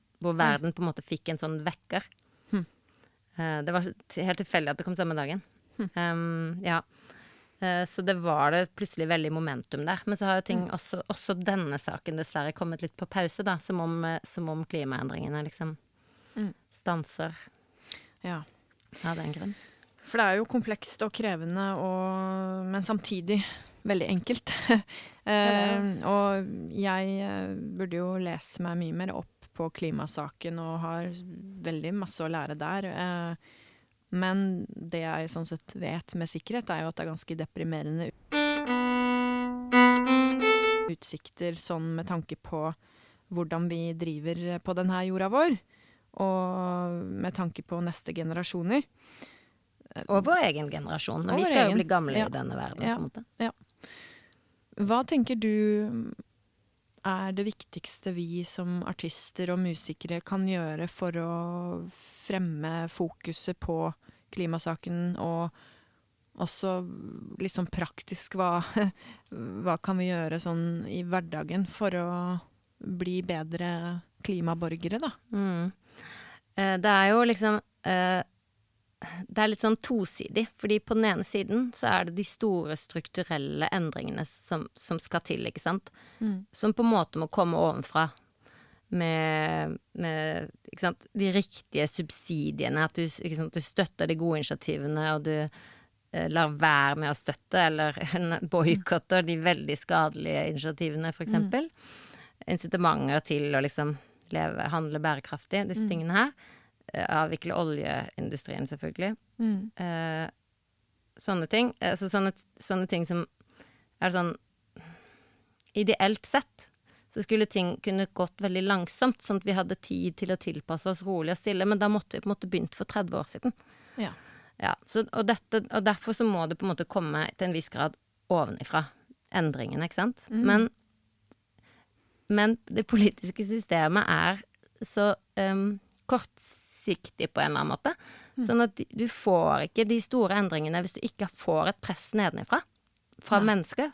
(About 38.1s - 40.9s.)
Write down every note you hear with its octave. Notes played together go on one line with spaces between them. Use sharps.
D4
B3
B3
C4
A4